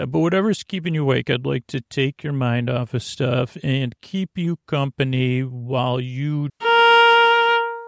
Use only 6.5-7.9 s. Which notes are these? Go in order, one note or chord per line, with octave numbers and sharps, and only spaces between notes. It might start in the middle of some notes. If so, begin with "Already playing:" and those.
A#4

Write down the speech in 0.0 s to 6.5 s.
but whatever's keeping you awake, I'd like to take your mind off of stuff and keep you company while you